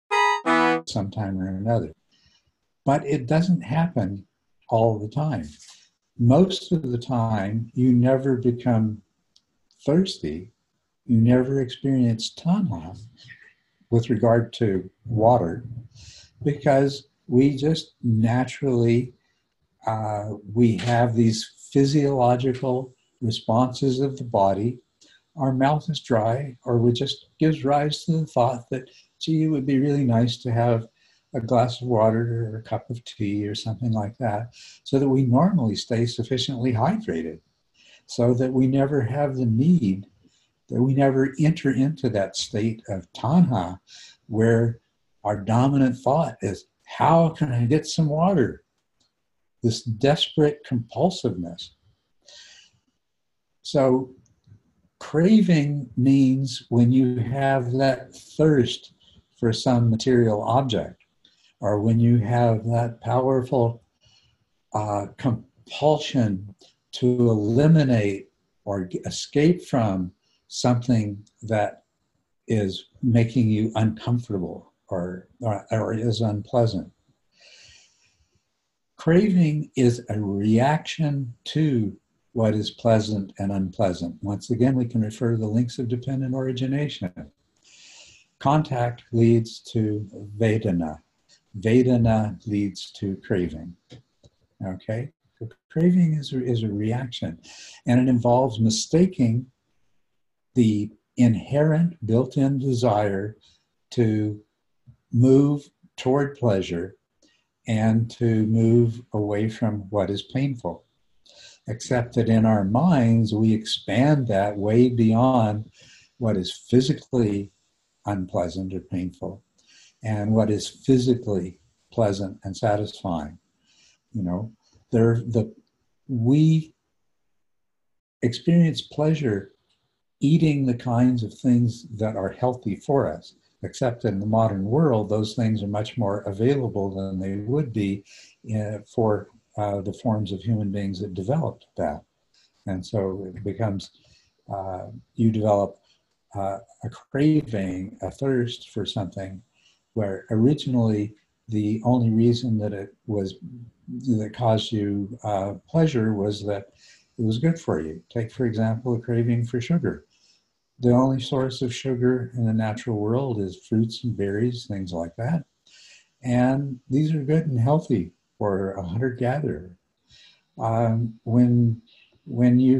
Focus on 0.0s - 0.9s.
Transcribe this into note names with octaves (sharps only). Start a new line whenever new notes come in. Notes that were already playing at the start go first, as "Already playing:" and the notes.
G#4 A#5 B5
E3 B3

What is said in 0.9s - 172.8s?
some time or another. But it doesn't happen all the time. Most of the time, you never become thirsty. You never experience tanha with regard to water because we just naturally uh, we have these physiological responses of the body our mouth is dry or we just gives rise to the thought that gee it would be really nice to have a glass of water or a cup of tea or something like that so that we normally stay sufficiently hydrated so that we never have the need that we never enter into that state of tanha where our dominant thought is how can i get some water? This desperate compulsiveness. So craving means when you have that thirst for some material object or when you have that powerful uh, compulsion to eliminate or escape from something that is making you uncomfortable or, or, or is unpleasant. Craving is a reaction to what is pleasant and unpleasant. Once again, we can refer to the links of dependent origination. Contact leads to Vedana. Vedana leads to craving. Okay? So craving is a, is a reaction, and it involves mistaking the inherent built in desire to move toward pleasure and to move away from what is painful. Except that in our minds, we expand that way beyond what is physically unpleasant or painful and what is physically pleasant and satisfying. You know, there the we experience pleasure eating the kinds of things that are healthy for us. Except in the modern world, those things are much more available than they would be uh, for uh, the forms of human beings that developed that. And so it becomes, uh, you develop uh, a craving, a thirst for something where originally the only reason that it was that caused you uh, pleasure was that it was good for you. Take, for example, a craving for sugar. The only source of sugar in the natural world is fruits and berries, things like that. And these are good and healthy for a hunter gatherer. Um, when when you